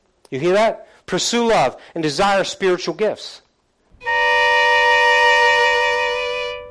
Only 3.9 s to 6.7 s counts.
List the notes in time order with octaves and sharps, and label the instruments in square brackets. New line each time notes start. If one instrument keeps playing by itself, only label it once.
[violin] B4 D5 [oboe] A#5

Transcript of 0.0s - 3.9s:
You hear that? Pursue love and desire spiritual gifts.